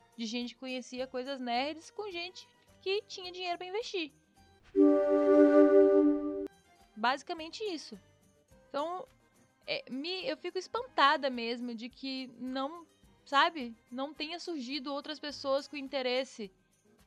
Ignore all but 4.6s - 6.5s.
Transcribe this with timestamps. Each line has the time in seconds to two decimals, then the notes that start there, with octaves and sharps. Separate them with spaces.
4.76 D4 G4